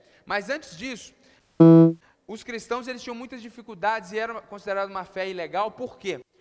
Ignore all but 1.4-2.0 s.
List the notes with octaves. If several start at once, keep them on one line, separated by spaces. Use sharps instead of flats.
E3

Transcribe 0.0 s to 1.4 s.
Mas antes disso,